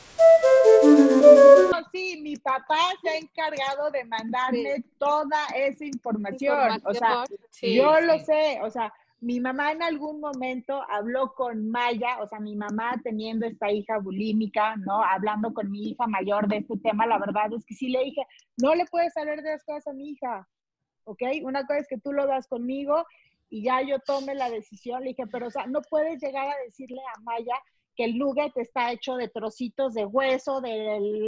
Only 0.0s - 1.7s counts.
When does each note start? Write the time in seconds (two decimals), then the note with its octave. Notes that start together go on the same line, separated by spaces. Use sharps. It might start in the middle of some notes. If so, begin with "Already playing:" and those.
0.19 E5
0.43 C5
0.64 A4
0.82 D4
0.96 C#4
1.09 C4
1.22 D5
1.35 C#5
1.56 F#4